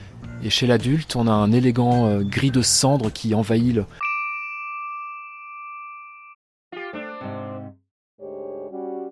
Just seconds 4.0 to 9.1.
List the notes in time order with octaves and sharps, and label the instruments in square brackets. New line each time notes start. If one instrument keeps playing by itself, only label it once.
[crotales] D6 D7 E7
[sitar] F4 G4
[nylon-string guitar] A3 [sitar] C4 D4
[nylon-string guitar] G#2 C3
[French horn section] D2 G#2 G#3 G4 C5 C#5
G3 C#4 F#4